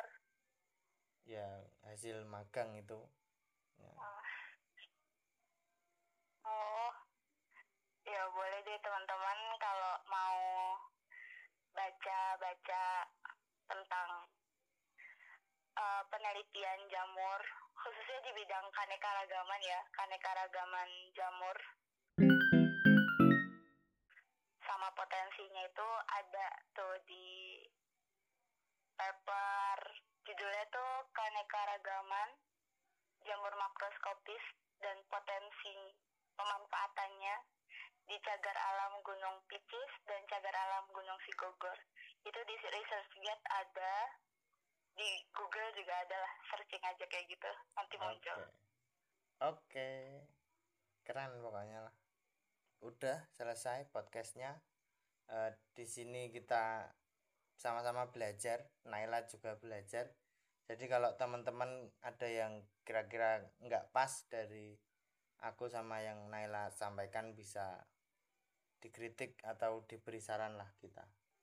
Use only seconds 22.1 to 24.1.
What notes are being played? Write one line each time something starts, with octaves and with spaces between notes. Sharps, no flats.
E3 G3 C4
F#6
G6
E3 G3 B3 E4
D#3 G#3 C4 G6
F#6
F6
C#3 F#3 A#3 C#4 E4 E6
A#6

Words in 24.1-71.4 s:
sama potensinya itu ada tuh di paper judulnya tuh kanekaragaman jamur makroskopis dan potensi pemanfaatannya di cagar alam Gunung Picis dan cagar alam Gunung Sigogor. Itu di ResearchGate ada, di Google juga ada lah, searching aja kayak gitu, nanti muncul. Oke. Oke. Keren pokoknya lah. Udah selesai podcastnya. Uh, di sini kita sama-sama belajar. Naila juga belajar. Jadi kalau teman-teman ada yang kira-kira nggak pas dari aku sama yang Naila sampaikan bisa dikritik atau diberi saran lah kita.